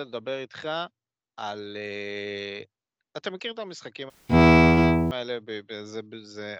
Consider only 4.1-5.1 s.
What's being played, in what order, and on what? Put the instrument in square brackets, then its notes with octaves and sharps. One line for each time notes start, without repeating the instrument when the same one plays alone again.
[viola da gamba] E2 E4